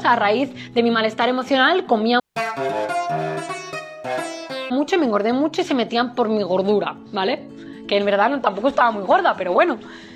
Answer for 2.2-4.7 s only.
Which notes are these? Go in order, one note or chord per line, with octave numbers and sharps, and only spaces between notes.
A3
C3
G#2
F4
D#2
E4
F#4
D#5
B2
E4
C4